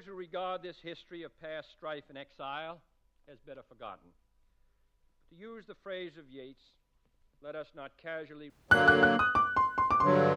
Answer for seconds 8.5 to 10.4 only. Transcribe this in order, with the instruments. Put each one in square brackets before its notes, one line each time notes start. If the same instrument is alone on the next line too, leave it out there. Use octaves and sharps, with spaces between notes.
[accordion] D3 F#3 A#3 [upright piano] F#6
[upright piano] F#6
F#6
D#6
D6
C6
C6
D6
[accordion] G2 D3 F#3 [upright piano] C6